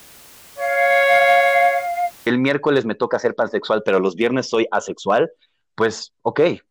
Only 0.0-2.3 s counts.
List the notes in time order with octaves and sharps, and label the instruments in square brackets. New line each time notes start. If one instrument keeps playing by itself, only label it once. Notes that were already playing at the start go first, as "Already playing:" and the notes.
[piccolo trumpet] C#5 [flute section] F5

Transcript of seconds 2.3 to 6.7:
el miércoles me toca ser pansexual, pero los viernes soy asexual, pues, ok,